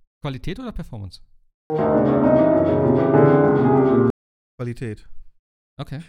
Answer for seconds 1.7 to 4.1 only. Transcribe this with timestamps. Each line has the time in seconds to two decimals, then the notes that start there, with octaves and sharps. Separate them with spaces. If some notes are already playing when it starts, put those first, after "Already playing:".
Already playing: D#3
1.78 D2
1.84 D#4
1.93 C#3 D4
2.08 E2
2.23 C2 D#4
2.38 E3
2.53 F#2
2.68 C#3
2.83 C3 F4
2.98 E3 G4
3.13 D3 G#4
3.28 F2
3.43 C#2
3.58 C3
3.64 G#4
3.73 C2 G4
3.88 A#2 G4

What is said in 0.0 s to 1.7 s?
Qualität oder Performance?